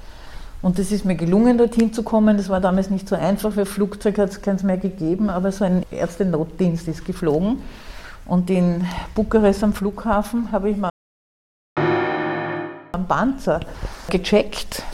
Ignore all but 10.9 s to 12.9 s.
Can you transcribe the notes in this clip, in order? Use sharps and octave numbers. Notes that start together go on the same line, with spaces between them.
A1 D#2 F4 F#4